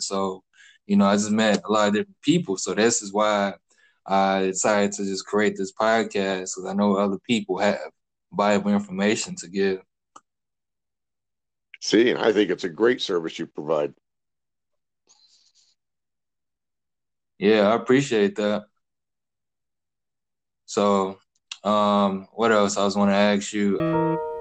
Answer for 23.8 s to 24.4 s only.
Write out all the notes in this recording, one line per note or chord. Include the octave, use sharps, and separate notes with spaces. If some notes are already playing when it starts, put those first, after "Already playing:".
Already playing: E3 D#5
A#4